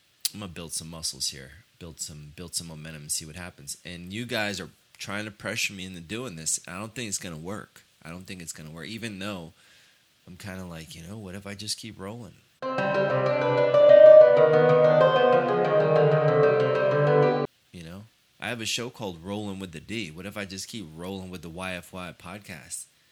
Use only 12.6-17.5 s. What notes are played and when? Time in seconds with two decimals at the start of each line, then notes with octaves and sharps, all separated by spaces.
12.62 C4
12.78 G3
12.94 G3
13.10 C3
13.26 D4
13.41 B4
13.58 D4
13.74 D5
13.89 D#4
14.06 D5
14.21 B3
14.37 D#3
14.53 B3
14.69 D#3
14.84 D4
15.01 C5
15.16 B3
15.33 F3
15.48 G#3
15.65 D#3
15.80 G3
15.96 D3
16.11 D#3
16.28 C3
16.43 G3
16.60 C3
16.75 G3
16.91 D3
17.07 B3
17.22 G4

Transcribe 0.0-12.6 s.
I'm gonna build some muscles here build some build some momentum and see what happens. And you guys are trying to pressure me into doing this. I don't think it's gonna work. I don't think it's gonna work even though I'm kind of like you know what if I just keep rolling